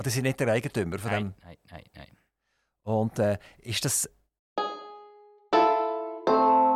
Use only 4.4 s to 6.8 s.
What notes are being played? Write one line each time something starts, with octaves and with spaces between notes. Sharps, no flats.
G#4
E4 F4 A4
A3 C4 C5